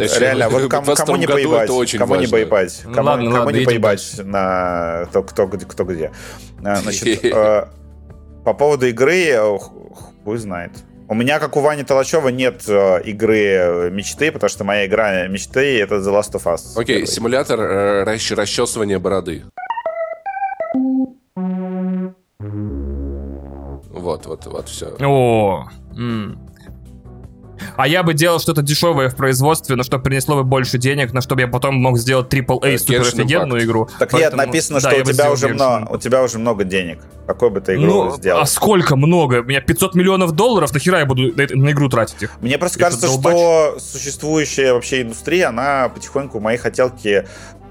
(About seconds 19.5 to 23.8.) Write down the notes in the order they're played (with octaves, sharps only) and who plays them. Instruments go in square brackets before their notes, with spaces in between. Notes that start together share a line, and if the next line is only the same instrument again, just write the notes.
[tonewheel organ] F#5
A#5
E5
G5
E5
C4
[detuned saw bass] F#3
G#2
C#2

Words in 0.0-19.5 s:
важно. Реально, вот кому, кому не поебать? очень кому важно. не поебать? Ну, кому, ладно, кому ладно, не поебать дальше. на кто, кто, кто где? А, значит, э, по поводу игры, хуй знает. У меня, как у Вани Толачева, нет э, игры э, мечты, потому что моя игра мечты— это The Last of Us. Окей, okay, симулятор э, расчесывания бороды.